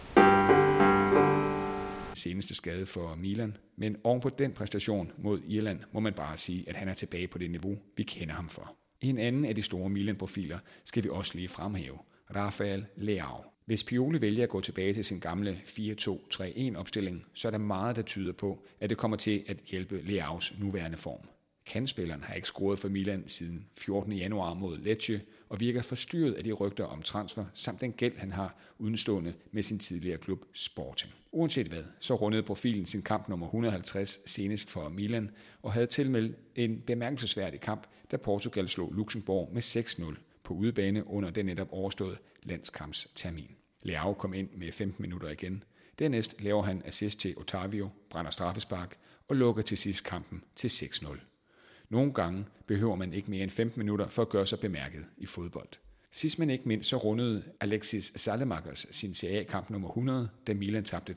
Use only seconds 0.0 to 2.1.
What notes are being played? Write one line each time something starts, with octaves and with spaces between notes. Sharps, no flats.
G2 G4
D3 G3
G2
D3 G3